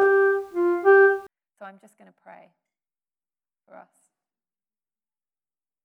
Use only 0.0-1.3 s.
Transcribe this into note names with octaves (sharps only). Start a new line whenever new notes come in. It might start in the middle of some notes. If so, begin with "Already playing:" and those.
Already playing: G4
F4
G4